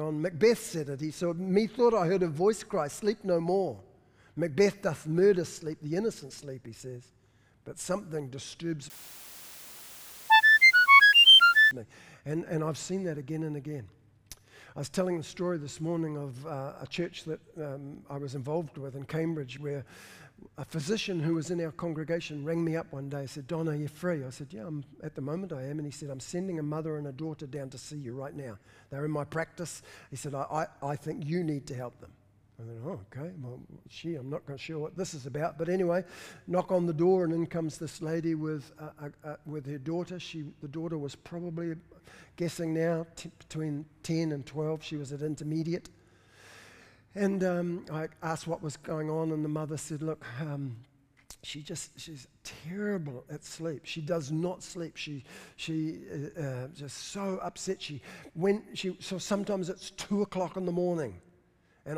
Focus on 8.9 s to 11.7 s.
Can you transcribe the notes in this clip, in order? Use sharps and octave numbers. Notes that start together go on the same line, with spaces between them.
A5
A6
C7
F#6
C#6
G#6
F7
G7
F6
A6